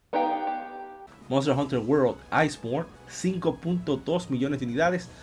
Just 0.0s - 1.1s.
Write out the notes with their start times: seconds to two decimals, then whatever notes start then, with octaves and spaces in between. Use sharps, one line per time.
0.13 B3 D#4 G4 F5 G5
0.47 G4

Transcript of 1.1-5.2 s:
Monster Hunter World Iceborne, 5.2 millones de unidades,